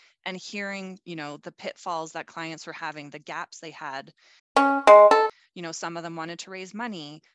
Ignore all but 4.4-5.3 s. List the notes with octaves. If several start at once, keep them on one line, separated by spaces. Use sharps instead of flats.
C#4
G#3
A4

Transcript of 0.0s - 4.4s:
and hearing you know the pitfalls that clients were having the gaps they had